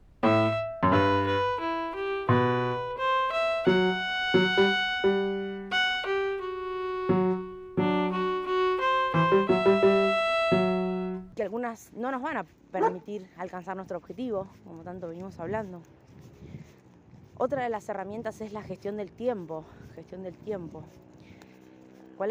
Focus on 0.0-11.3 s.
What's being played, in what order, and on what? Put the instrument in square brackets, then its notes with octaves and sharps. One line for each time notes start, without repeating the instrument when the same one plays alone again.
[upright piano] A2 [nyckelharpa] E5
[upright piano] F#2
[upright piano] G2 [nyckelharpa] B4
[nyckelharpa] B4
E4
G4
[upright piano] B2 [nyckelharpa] B4
[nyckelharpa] C5
E5
[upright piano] F#3 [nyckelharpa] F#5
[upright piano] F#3
G3
G3
[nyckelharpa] F#5
G4
F#4
[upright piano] F#3
[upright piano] F#3 [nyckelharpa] D4
[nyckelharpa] F#4
F#4
C5
[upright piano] E3 [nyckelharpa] C5
[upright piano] G3
[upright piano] F#3 [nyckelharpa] E5
[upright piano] G3
G3
F#3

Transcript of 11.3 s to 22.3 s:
que algunas no nos van a permitir alcanzar nuestro objetivo, como tanto venimos hablando. Otra de las herramientas es la gestión del tiempo, gestión del tiempo. ¿Cuál